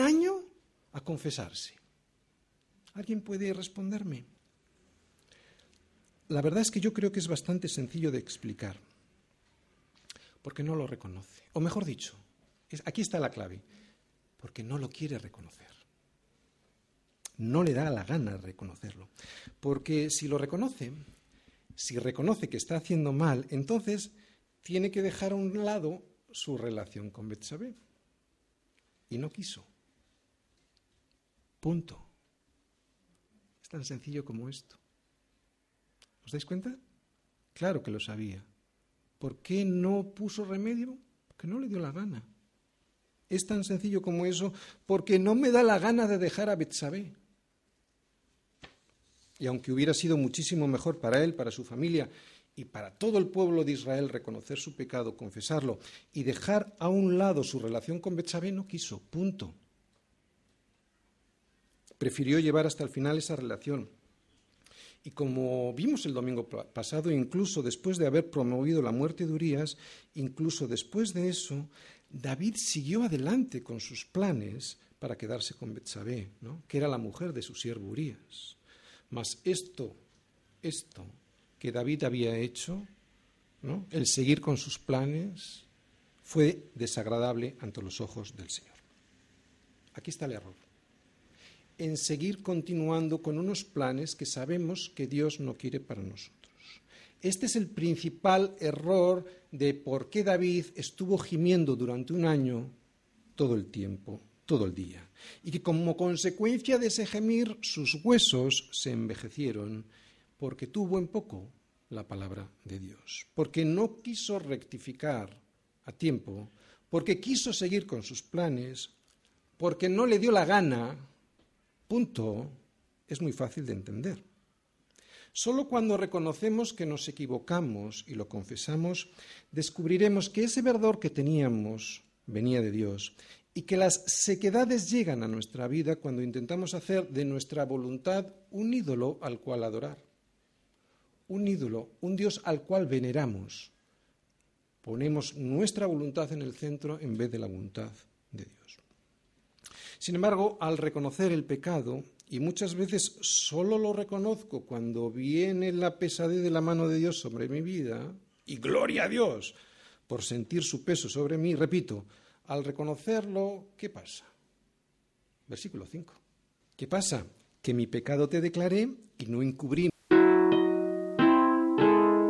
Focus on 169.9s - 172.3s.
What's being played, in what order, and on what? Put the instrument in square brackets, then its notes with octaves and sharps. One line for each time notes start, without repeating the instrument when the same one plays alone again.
[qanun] F#3 E4 F#4
D#5
C4 E4
G#3 E4 A4